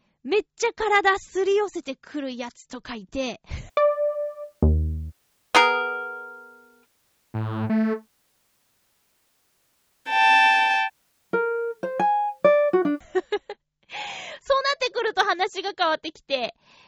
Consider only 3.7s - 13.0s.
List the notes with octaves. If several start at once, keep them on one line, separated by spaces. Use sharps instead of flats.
D5
D#2
B3 G#4 A#4
A2
A3
G5 A5
A#4
C5
G#5
D5
F#4
D4